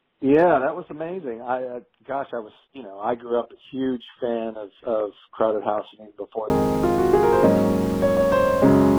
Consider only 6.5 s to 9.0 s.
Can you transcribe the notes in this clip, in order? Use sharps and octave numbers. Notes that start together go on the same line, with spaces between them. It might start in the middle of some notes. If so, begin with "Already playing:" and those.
Already playing: F2 D#3 G#3 C4 G#4 A#4
F4
F#4
G#4
A#4
C5
G#2 F#3 A#3 C#4 D#5
C#5
C#5
C5
F#2 C#3 G#3 C#4